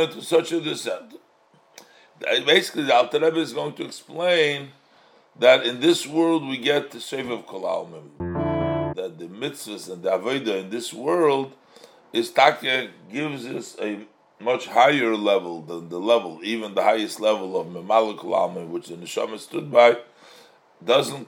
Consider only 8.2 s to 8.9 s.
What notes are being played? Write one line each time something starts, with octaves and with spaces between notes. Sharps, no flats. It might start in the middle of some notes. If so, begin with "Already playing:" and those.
Already playing: F2
D3 E4
D3